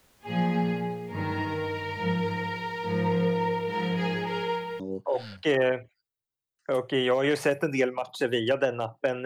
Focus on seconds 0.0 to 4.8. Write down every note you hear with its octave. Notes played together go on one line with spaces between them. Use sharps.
A#2 F3 G#4
G2 D#3 A#4
G#2 F3
G#2 F3
G#2 F3 A#4
G#4
A#4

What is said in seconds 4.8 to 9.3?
Och, och, eh, och jag har ju sett en del matcher via den appen.